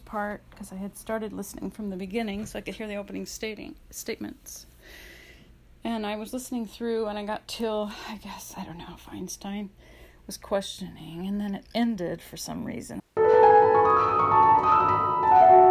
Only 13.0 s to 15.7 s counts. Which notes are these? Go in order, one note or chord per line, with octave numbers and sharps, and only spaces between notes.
A4
B4
A5
G#5
B5
C#6
D#6
E6
D#6
C#6
A5
A5
B5
D#6
E6
D#6
B5
A5
F#5
E5
F#4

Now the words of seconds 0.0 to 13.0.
part because I had started listening from the beginning so I could hear the opening stating statements. And I was listening through and I got till I guess I don't know Feinstein was questioning and then it ended for some reason.